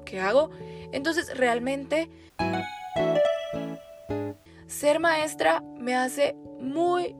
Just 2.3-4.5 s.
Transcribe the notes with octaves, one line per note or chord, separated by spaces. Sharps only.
G#2 F#3 B3 E4 G#5
F#5
E3 A3 D4 F#4 E5
D5
E5
E3 A3 C#4
G#2 G#3 D4 G#4